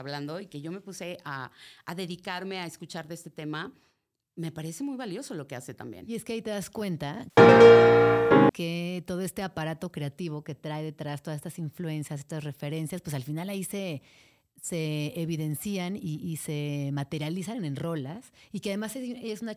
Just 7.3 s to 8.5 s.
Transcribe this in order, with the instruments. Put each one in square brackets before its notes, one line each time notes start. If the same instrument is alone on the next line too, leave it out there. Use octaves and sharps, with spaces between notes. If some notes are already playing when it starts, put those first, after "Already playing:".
[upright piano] A#1 A#2 G3 [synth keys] A#4
[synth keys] C5
A#4
[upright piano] C3 D#3 G#3 C#4